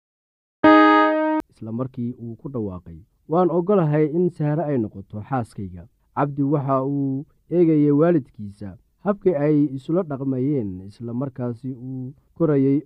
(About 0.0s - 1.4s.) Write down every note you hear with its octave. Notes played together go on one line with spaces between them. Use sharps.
D#4 G#4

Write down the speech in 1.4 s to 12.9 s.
isla markii uu ku dhawaaqay. Waan oggolahay in sahre ay noqoto xaaskayga. Cabdi waxa uu eegayay waalidkiisa habkii ay isula dhaqmayeen isla markaasi uu korayey